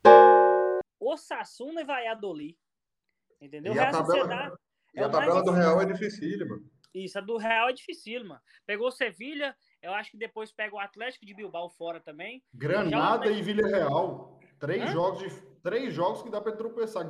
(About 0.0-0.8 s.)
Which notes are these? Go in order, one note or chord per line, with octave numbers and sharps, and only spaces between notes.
F#4 A#4 C5 D5 G#5